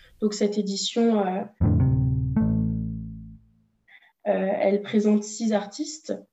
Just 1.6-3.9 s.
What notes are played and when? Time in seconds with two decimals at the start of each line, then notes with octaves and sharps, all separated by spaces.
1.61 F2 A2 D3
1.80 D1 C3
2.37 A1 A3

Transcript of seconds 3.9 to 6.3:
elle présente six artistes